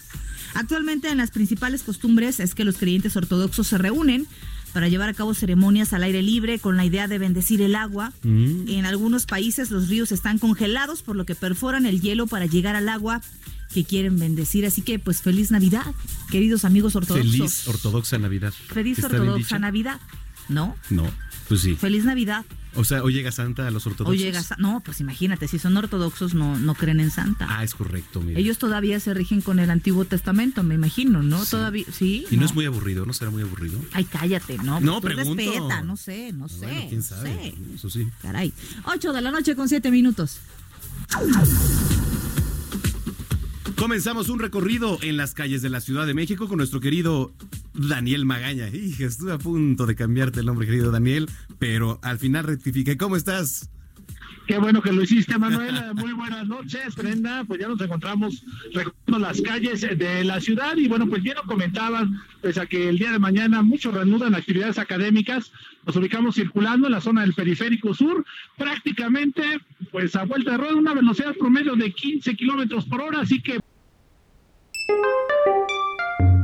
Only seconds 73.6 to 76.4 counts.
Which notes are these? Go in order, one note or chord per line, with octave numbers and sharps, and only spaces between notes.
E7
G#4
C5
D5
G4
D6
F5
F#2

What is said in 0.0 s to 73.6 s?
Actualmente en las principales costumbres es que los creyentes ortodoxos se reúnen para llevar a cabo ceremonias al aire libre con la idea de bendecir el agua. En algunos países los ríos están congelados por lo que perforan el hielo para llegar al agua que quieren bendecir. Así que pues feliz Navidad, queridos amigos ortodoxos. Feliz ortodoxa Navidad. Feliz ¿Está bien ortodoxa? Navidad. ¿No? No, pues sí. Feliz Navidad. O sea, hoy llega Santa a los O ortodoxos. llega Sa- No, pues imagínate, si son ortodoxos no, no creen en Santa. Ah, es correcto, mira. Ellos todavía se rigen con el Antiguo Testamento, me imagino, ¿no? Sí. Todavía, sí. Y no es muy aburrido, ¿no será muy aburrido? Ay, cállate, no. No, pues pregunto. respeta, no sé, no sé. bueno, quién no sabe. sé. Eso sí. Caray. 8 de la noche con 7 minutos. Comenzamos un recorrido en las calles de la Ciudad de México con nuestro querido Daniel Magaña. Hija, estuve a punto de cambiarte el nombre, querido Daniel, pero al final rectifiqué. ¿Cómo estás? Qué bueno que lo hiciste, Manuel. Muy buenas noches, Brenda. Pues ya nos encontramos recorriendo las calles de la ciudad y bueno, pues bien lo comentaban, pese a que el día de mañana muchos reanudan actividades académicas, nos ubicamos circulando en la zona del periférico sur, prácticamente pues a vuelta de rueda, una velocidad promedio de 15 kilómetros por hora, así que